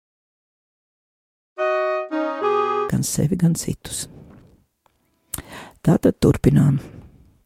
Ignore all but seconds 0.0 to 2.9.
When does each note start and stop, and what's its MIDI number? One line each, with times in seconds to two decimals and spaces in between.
1.59 2.02 66
1.59 2.02 75
2.11 2.40 61
2.11 2.40 63
2.41 2.86 47
2.41 2.86 67
2.41 2.86 68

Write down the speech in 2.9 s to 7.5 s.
gan sevi, gan citus. Tātad turpinām.